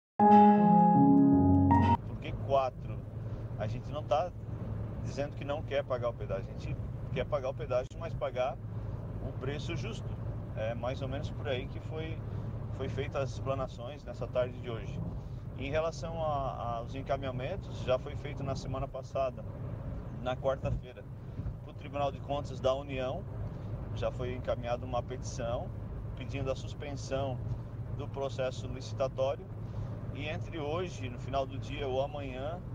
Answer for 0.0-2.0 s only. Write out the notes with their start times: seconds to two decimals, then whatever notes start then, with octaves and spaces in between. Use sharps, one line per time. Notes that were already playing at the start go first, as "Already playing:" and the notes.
0.19 G#3 G#5
0.57 F3
0.95 C#3
1.32 F#2
1.70 A#2 A#5